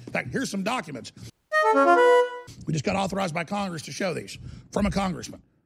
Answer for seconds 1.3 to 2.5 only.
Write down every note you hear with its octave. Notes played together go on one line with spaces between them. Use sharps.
D#5
A4
C#4
F4
B4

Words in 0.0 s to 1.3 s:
In fact, here's some documents.